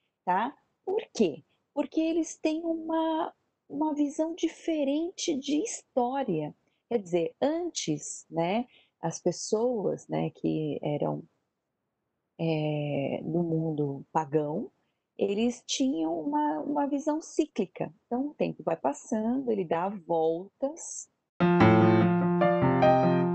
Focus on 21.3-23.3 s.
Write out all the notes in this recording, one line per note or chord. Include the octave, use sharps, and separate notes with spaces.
F3
A2
F3
F3
F3
F3 D5 F5
C3
C3 D#5 G5
F3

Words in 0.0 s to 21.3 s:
tá? Por quê? Porque eles têm uma, uma visão diferente de história. Quer dizer, antes, né, as pessoas né, que eram é, no mundo pagão, eles tinham uma, uma visão cíclica. Então, o tempo vai passando, ele dá voltas,